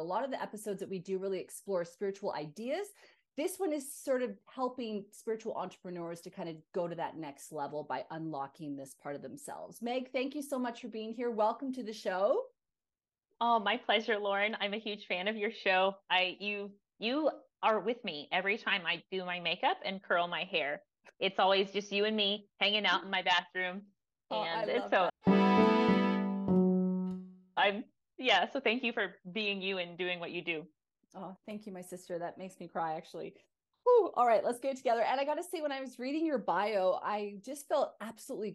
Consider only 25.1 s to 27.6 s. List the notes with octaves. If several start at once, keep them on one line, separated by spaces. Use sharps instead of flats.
G3 B3 E4 A4
A3
G3
F#3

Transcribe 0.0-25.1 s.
A lot of the episodes that we do really explore spiritual ideas this one is sort of helping spiritual entrepreneurs to kind of go to that next level by unlocking this part of themselves. Meg, thank you so much for being here. Welcome to the show. Oh, my pleasure, Lauren. I'm a huge fan of your show. I you you are with me every time I do my makeup and curl my hair. It's always just you and me hanging out in my bathroom. Oh, and so that.